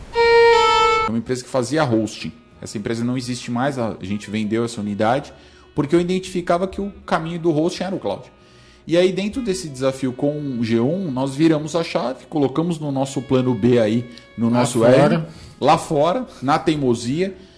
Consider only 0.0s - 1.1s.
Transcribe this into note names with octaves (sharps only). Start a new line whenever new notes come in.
A#4
A4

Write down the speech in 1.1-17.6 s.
é uma empresa que fazia hosting. Essa empresa não existe mais, a gente vendeu essa unidade, porque eu identificava que o caminho do hosting era o cloud. E aí, dentro desse desafio com o G1, nós viramos a chave, colocamos no nosso plano B aí, no lá nosso fora. R, lá fora, na teimosia,